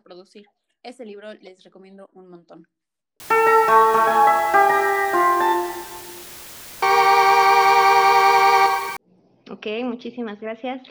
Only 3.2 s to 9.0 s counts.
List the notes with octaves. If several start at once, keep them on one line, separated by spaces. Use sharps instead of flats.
A4
A#5
A3
A3
G#5
E5
G4
A#5
F4
A5
G4 A#4 C#6 D6